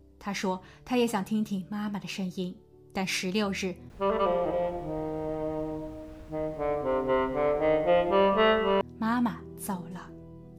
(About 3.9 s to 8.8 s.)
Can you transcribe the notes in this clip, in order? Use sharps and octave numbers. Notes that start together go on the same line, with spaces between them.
G3
A3
G3
F3
D#3
F3
D#3
D#3
D3
C3
C3
D3
D#3
F3
G3
A3
G3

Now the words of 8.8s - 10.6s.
妈妈走了。”